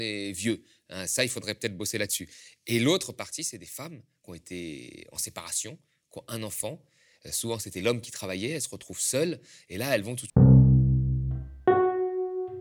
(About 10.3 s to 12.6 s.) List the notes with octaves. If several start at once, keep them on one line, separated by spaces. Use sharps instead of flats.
C2
F#4